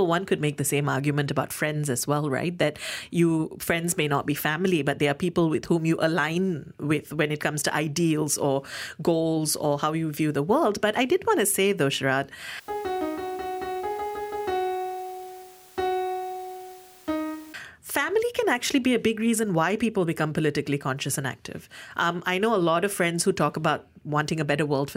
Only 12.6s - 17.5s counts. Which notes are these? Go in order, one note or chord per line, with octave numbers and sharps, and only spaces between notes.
G#4
F#4
D#4
F#4
F#4
F#4
G#4
G#4
G#4
G#4
F#4
F#4
D#4